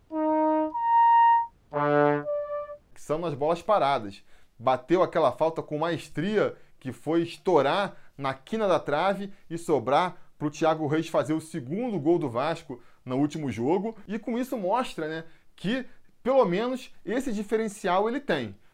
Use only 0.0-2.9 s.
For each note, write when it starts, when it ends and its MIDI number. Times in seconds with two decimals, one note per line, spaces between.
0.14 0.66 63
0.74 1.41 82
1.74 2.17 50
2.26 2.71 74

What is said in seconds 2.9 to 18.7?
Que são nas bolas paradas. Bateu aquela falta com maestria que foi estourar na quina da trave e sobrar para o Thiago Reis fazer o segundo gol do Vasco no último jogo. E com isso mostra né, que, pelo menos, esse diferencial ele tem.